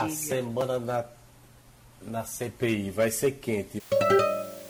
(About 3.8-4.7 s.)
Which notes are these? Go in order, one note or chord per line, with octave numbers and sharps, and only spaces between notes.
C#5
E5
G4
D#5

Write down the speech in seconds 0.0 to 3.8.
A semana na, na CPI vai ser quente.